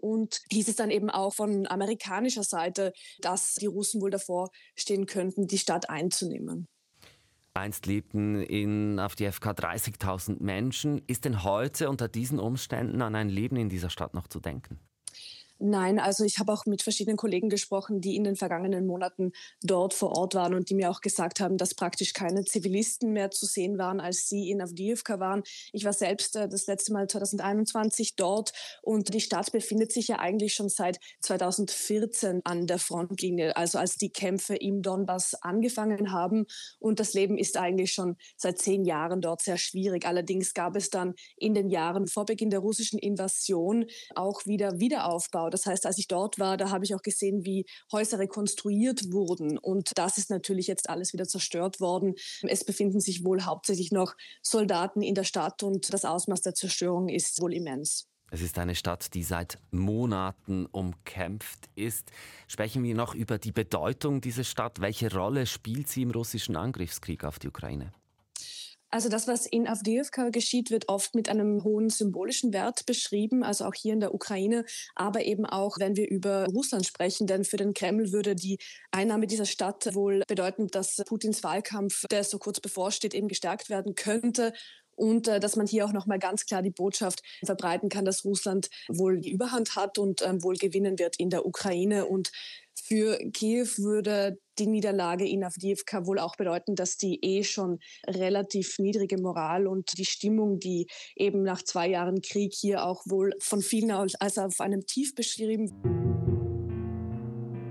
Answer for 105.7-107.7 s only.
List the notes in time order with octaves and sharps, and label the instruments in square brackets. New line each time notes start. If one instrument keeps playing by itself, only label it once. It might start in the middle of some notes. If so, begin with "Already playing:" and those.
Already playing: [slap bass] G2
[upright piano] A#2 [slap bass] E3
[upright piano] A#2
[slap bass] F2 [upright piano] A#2
[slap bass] A3
B2
G3